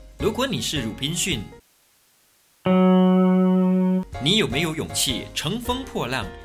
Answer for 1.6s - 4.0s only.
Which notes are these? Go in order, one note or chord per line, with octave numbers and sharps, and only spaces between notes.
F#3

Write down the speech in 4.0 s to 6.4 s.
你有没有勇气乘风破浪，